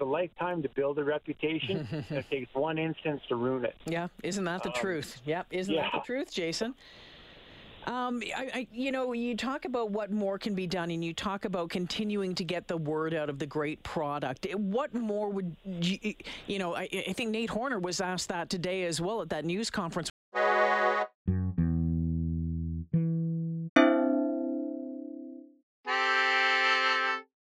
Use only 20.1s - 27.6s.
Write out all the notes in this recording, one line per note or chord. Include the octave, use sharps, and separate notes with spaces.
G#3 F#4 G#4 B4 C#5 D#5
F#2
E2
E3
C4 D4 E4 C5 E5
C4 G4 A4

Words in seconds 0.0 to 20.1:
a lifetime to build a reputation, and it takes one instance to ruin it. Yeah, isn't that the um, truth? Yep, isn't yeah. that the truth, Jason? Um, I, I, you know, you talk about what more can be done, and you talk about continuing to get the word out of the great product. What more would you, you know? I, I think Nate Horner was asked that today as well at that news conference.